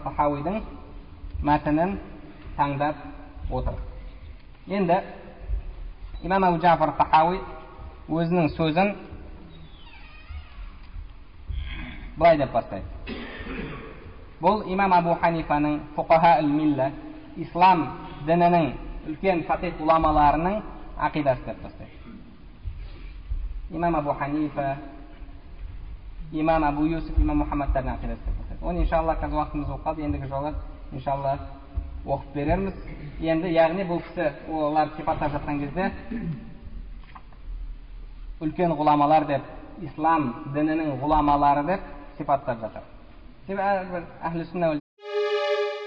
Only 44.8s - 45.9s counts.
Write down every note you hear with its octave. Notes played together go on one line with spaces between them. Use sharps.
G#4 D5